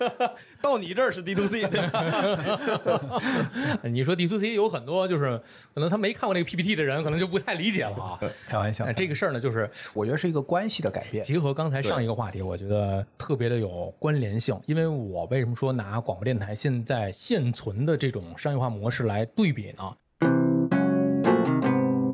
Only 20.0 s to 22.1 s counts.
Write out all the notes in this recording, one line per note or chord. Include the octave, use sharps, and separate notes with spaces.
C3 E3
C#2 F#2 F#3 C#4
F#2 A#2 F3 A3 F#4
C3 D#3
G#2 C3 B3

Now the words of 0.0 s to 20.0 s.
到你这儿是 D to C，你说 D to C 有很多就是 可能他没看过那个 PPT 的人，可能就不太理解了啊。开玩笑哎，这个事儿呢，就是我觉得是一个关系的改变。结合刚才上一个话题，我觉得特别的有关联性。因为我为什么说拿广播电台现在现存的这种商业化模式来对比呢？